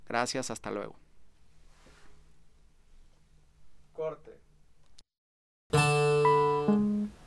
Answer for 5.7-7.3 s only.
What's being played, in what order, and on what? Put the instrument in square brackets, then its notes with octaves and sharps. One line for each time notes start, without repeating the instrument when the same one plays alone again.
[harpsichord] D3 A5
[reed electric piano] B5
G#3